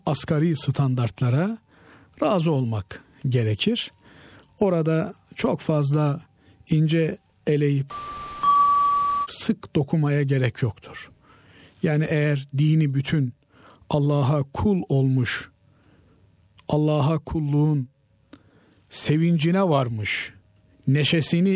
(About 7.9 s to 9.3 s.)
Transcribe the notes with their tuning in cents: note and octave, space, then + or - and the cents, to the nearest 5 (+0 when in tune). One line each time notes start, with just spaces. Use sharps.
D6 -5
D6 -45